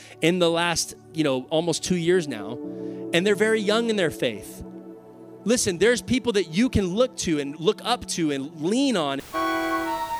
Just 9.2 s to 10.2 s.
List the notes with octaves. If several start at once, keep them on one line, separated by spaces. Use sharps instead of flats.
E4 F#4 B4 G5 C#6
A#5 E6